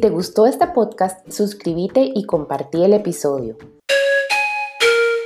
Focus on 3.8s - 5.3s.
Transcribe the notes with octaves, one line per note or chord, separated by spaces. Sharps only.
C#5
G#5
A#4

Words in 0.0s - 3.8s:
te gustó este podcast, suscríbete y compartí el episodio.